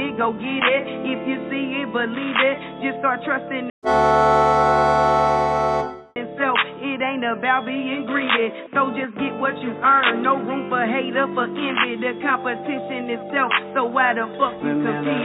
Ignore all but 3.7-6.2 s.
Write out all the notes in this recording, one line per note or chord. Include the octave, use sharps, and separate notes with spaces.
D2 C4 F#4 A4 E5